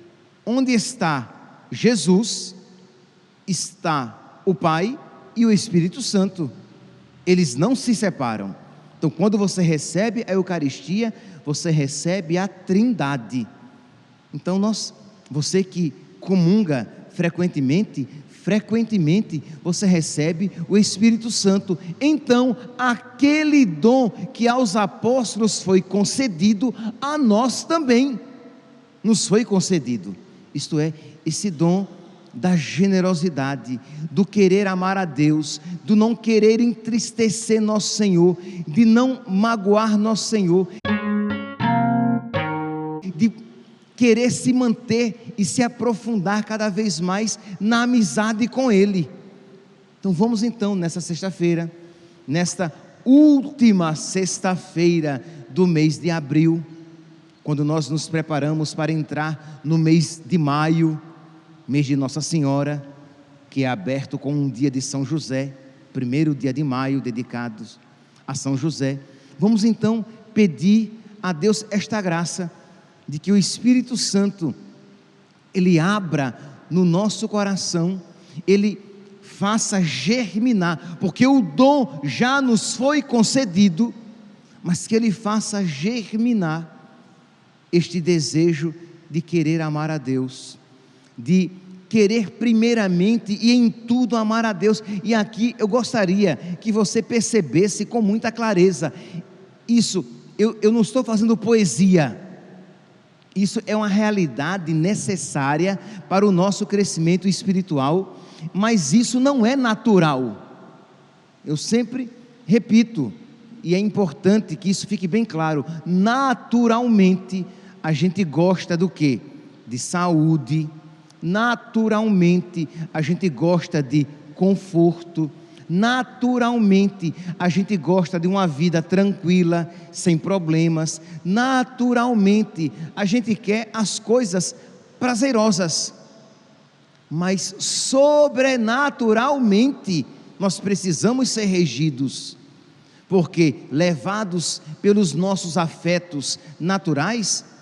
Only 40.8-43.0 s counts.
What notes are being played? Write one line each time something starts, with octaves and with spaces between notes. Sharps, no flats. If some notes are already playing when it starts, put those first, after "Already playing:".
G#3 C#5
C#4
C3 F3 A#3
D#3 C#5